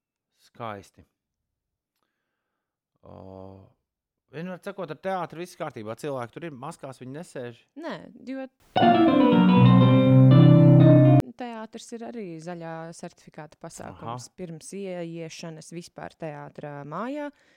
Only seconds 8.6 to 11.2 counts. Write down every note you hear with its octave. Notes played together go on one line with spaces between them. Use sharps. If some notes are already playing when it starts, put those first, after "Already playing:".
F#5
A#3 F4 F5
E4 E5
C4 D4 C5
B3 B4
F#3 A#3 A#4
B3 B4
B2
C4 C5
G3 C4 C5
C3
E3 D4 D5
C3
D4 D#4 D#5
F4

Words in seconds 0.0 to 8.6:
Skaisti. Uh, Vienmēr sakot, ar teātri viss kārtībā. Cilvēki tur ir maskās, viņi nesēž. Nē, jo